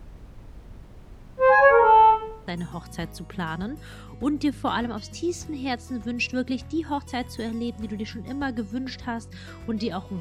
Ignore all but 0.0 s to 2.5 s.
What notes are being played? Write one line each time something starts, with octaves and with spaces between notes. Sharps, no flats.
C5
G#5
C#5
A#4
A4